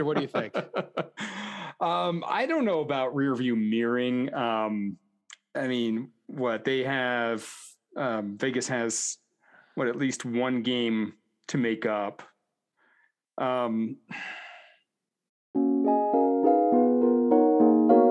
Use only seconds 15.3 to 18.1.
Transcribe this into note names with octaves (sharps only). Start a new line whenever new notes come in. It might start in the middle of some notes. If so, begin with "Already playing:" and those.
A#3 C#4 F#4
G#4 D#5 G#5
C#4 F#4 A#4 F5
D#4 G#4 B4 F5
B3 F4 G#4 B4
B3 F4 A#4
D#4 A#4 C#5 F#5
A#3 D#4 G#4
B3 F#4 A#4 C#5 F5